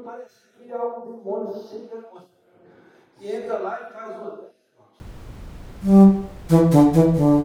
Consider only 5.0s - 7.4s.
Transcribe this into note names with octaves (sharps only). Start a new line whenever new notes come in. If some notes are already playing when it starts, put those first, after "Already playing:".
G3
E3
D3
E3
D3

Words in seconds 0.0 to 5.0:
parece que um demônio vergonha. Que entra lá e faz uma.